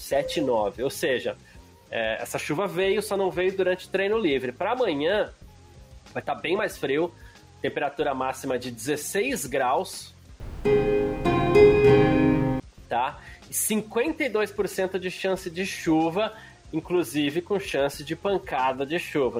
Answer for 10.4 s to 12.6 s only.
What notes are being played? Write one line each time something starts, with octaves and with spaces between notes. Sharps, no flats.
C3 D#3 C4 G#4
C3 D#3 C4 F4
G#4
C3 D#3 C4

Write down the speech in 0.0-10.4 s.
7,9%. Ou seja, é, essa chuva veio, só não veio durante treino livre. Para amanhã vai estar tá bem mais frio, temperatura máxima de 16 graus,